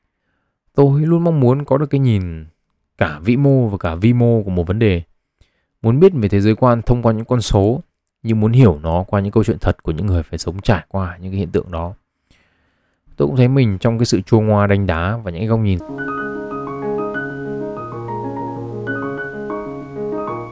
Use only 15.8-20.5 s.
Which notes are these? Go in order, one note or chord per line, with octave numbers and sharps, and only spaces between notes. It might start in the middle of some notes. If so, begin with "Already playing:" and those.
Already playing: D#4
C#3
F#6
C#3 D#6
G#3 F#6
D#4
C#3 D#6
C#3 C#6
G#3 G#5
D#4 D#6
C#3 F#6
C#3
G#3
D#4
A#2 D#6
A#2 C#6
G#3 A#5
C#4 G#5
A#2 A#5
G#5
A#2
G#3
C#4 F#6
D#6
C#3 C#6
C#3 F#6
G#3
D#4 C#6
C#3
C#3
G#3
D#4
D#6
A#2 C#6